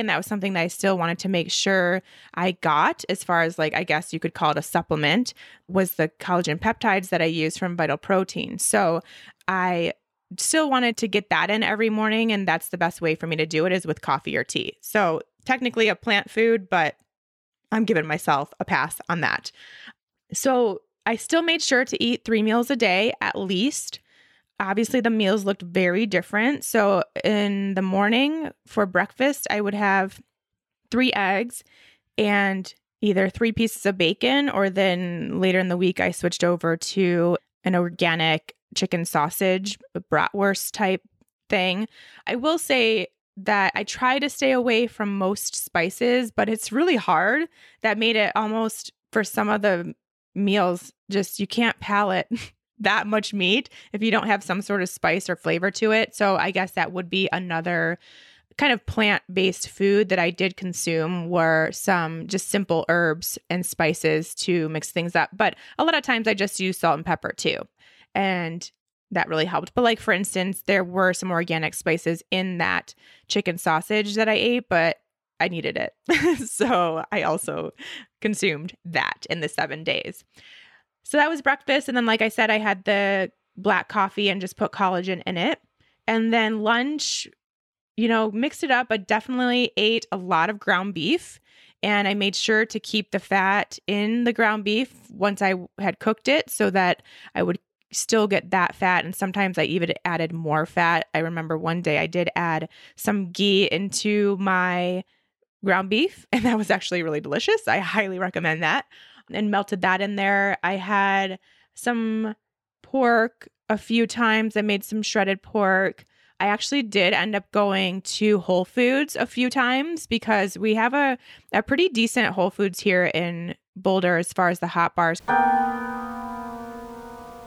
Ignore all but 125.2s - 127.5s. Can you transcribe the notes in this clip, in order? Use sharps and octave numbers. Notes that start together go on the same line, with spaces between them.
A#3 B3 G5